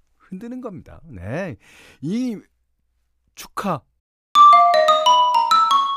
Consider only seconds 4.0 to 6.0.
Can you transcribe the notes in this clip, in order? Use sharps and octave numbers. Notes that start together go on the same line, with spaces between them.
D6
F5
D#5
D#6
B5
A#5
E6
C#6